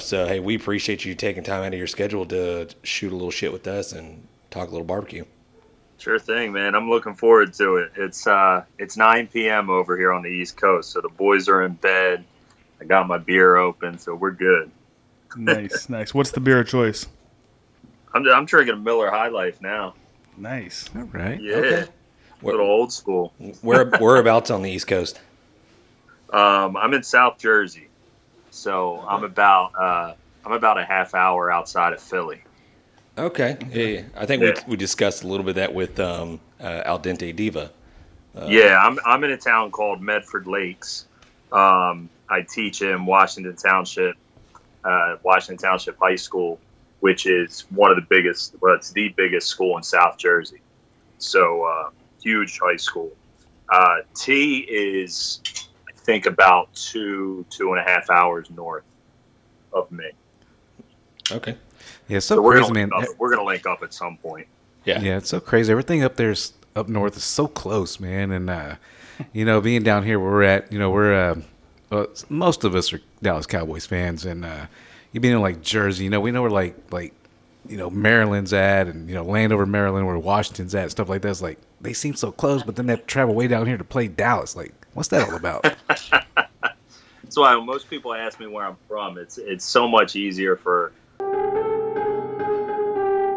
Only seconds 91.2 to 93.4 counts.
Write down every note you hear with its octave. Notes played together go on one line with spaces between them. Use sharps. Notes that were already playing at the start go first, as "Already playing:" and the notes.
Already playing: G4
G#4
A4
G#4
G#4
G#4
G4